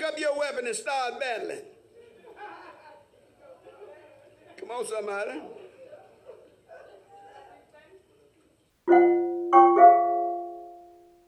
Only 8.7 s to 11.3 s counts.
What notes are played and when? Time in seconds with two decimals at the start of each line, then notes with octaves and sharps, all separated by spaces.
8.88 F4 C5 D#5 F#5
9.53 F4 C#5 G5 C#6
9.76 G#4 C5 E5 F5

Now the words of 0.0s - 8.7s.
up your weapon and start battling. Come on, somebody.